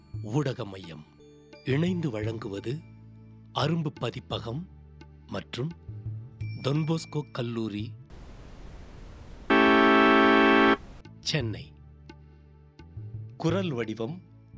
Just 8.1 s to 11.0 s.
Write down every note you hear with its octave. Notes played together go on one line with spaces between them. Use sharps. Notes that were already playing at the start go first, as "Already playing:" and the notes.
A3 C#4 E4 G4